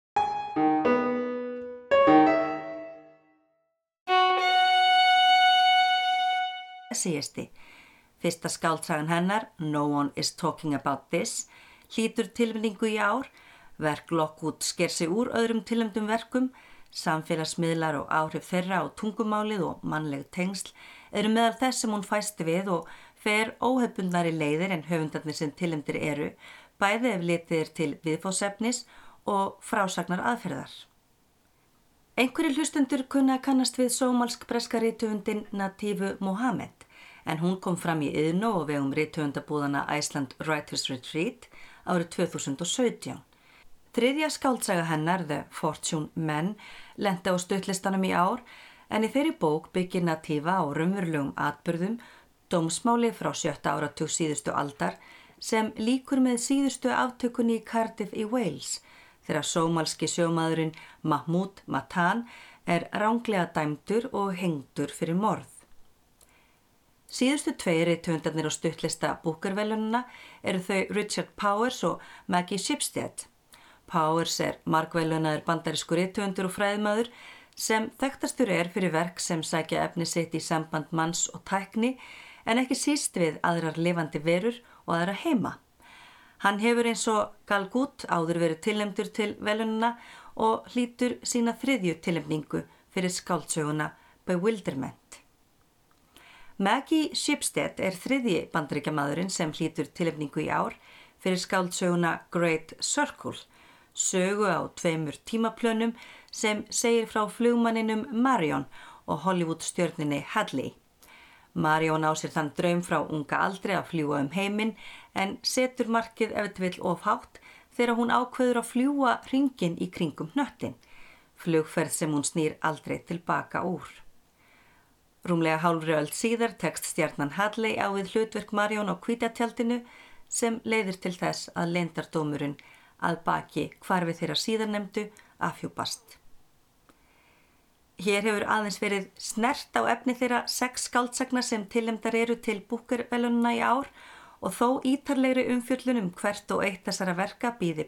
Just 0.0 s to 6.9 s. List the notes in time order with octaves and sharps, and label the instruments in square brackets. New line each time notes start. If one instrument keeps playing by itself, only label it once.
[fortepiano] G#5
D#3
B3
C#5
D#3
E5
[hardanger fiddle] F#4
F#5